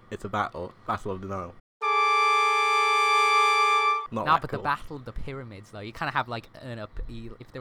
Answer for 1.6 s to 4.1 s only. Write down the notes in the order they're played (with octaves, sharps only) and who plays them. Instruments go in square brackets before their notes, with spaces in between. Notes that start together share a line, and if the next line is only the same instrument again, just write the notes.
[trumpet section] G#4 A4 D6